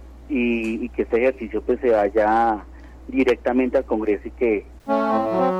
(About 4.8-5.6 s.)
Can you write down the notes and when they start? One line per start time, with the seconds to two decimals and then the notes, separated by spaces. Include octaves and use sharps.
4.88 A3 C#4
5.10 A2 C4
5.24 A3
5.32 F#3
5.38 C4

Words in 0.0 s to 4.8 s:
y, que este ejercicio pues se vaya directamente al Congreso y que,